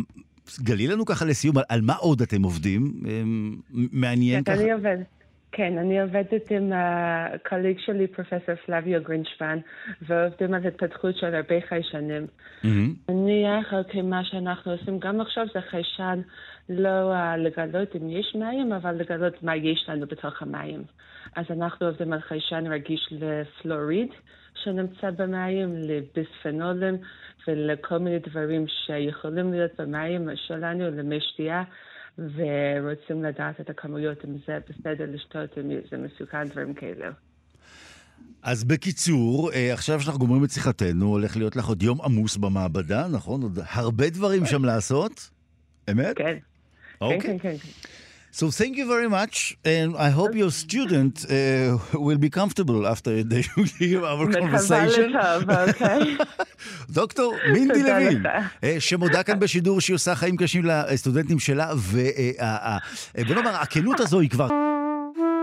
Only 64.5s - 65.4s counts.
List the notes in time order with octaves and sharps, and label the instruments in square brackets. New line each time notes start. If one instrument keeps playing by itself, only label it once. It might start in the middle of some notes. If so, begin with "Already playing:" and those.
Already playing: [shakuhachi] D4
E4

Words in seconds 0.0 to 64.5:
גלי לנו ככה לסיום, על, על מה עוד אתם עובדים? מעניין ככה. אני עובדת. כן, אני עובדת עם הקוליג שלי, פרופסור פלביו גרינשפן, ועובדים על התפתחות של הרבה חיישנים. נניח, אוקיי, מה שאנחנו עושים גם עכשיו זה חיישן לא uh, לגלות אם יש מים, אבל לגלות מה יש לנו בתוך המים. אז אנחנו עובדים על חיישן רגיש לפלוריד שנמצא במים, לביספנולים ולכל מיני דברים שיכולים להיות במים שלנו, למי שתייה. ורוצים לדעת את הכמויות, אם זה בסדר לשתות, אם זה מסוכן, דברים כאלה. אז בקיצור, אה, עכשיו שאנחנו גומרים את שיחתנו, הולך להיות לך עוד יום עמוס במעבדה, נכון? עוד הרבה דברים שם לעשות? אמת? כן. אוקיי. כן, כן, כן. So thank you very much, and I hope your student uh, will be comfortable after they hear our conversation. דוקטור מינדי לוין, שמודה כאן בשידור שהיא עושה חיים קשים לסטודנטים שלה, ובוא נאמר, הכנות הזו היא כבר